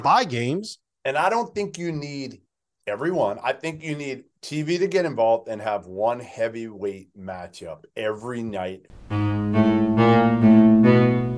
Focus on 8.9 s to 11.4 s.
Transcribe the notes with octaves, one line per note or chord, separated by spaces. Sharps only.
G#2 G#3
A2 A3
A#2 A#3
A2 A3
B2 B3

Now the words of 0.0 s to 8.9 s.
buy games. And I don't think you need everyone. I think you need TV to get involved and have one heavyweight matchup every night